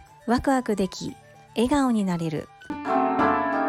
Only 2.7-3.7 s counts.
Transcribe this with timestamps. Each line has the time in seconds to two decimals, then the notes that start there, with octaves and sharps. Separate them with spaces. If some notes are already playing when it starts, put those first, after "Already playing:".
Already playing: D4
2.85 C#3 F#3 A3 C4
3.19 A#3 C#4 D4 E4 A4
3.52 D#4 G4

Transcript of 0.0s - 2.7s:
ワクワクでき笑顔になれる